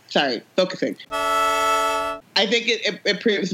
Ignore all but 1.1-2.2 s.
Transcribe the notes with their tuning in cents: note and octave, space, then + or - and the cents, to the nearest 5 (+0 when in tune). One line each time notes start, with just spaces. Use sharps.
D4 -40 A4 +0 E5 +0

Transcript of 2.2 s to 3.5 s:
I think it, it, it proves